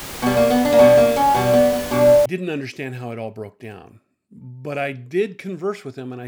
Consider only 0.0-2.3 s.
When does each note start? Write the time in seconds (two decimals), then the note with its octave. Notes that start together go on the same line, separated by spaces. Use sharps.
0.22 B2 G3 B3
0.37 A#3
0.50 B3
0.65 D4
0.72 A#3
0.79 B2 G3 B3
0.97 A#3
1.16 C#4
1.34 B2 G3 B3
1.53 B3
1.72 B3
1.91 B2 G3 D4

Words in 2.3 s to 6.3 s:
didn't understand how it all broke down. But I did converse with them and I